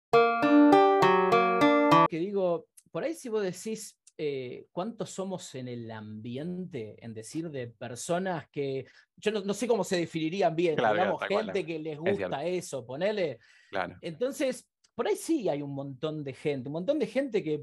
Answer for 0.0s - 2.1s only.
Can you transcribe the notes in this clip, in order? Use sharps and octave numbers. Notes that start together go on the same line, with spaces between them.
A#3
D4
G4
F#3
A#3
D4
E3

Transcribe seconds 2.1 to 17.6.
Que digo, por ahí si vos decís eh, cuántos somos en el ambiente, en decir, de personas que, yo no, sé cómo se definirían bien, digamos, gente que les gusta eso, ponele. Claro. Entonces, por ahí sí hay un montón de gente, un montón de gente que mm.